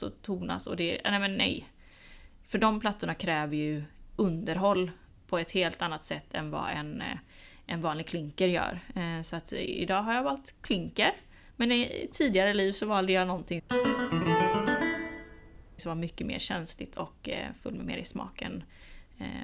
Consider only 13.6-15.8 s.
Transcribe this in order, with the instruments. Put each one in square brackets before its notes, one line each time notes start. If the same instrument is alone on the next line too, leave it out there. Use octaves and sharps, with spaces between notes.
[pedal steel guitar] B3 [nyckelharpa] B4
[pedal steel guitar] A3 C#4
B3
E3
F#3
[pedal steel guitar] E3 [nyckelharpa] A4
[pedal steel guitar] F#3
G#3
B3 D4
E4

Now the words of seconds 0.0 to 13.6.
och tonas och det är... Nej men nej. För de plattorna kräver ju underhåll på ett helt annat sätt än vad en, eh, en vanlig klinker gör. Eh, så att idag har jag valt klinker. Men i tidigare liv så valde jag någonting